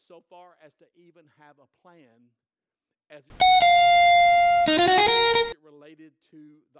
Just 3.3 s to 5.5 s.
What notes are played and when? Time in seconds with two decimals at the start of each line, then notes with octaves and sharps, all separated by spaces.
3.41 F#5
3.62 F5
4.68 D#4
4.79 F4
4.88 F#4
4.98 G#4
5.08 A#4
5.35 A#4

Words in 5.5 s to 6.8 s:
it related to the